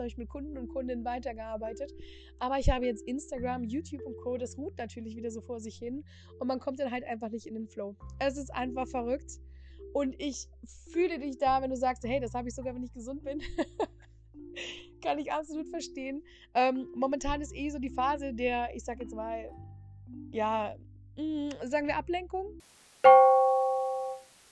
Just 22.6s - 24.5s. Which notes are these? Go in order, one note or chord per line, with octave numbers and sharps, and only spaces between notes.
C5 G5 C#6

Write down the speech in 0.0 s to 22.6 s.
habe ich mit Kunden und Kundinnen weitergearbeitet. Aber ich habe jetzt Instagram, YouTube und Co. Das ruht natürlich wieder so vor sich hin und man kommt dann halt einfach nicht in den Flow. Es ist einfach verrückt. Und ich fühle dich da, wenn du sagst, hey, das habe ich sogar, wenn ich gesund bin. Kann ich absolut verstehen. Ähm, momentan ist eh so die Phase der, ich sag jetzt mal, ja, mh, mm, sagen wir Ablenkung.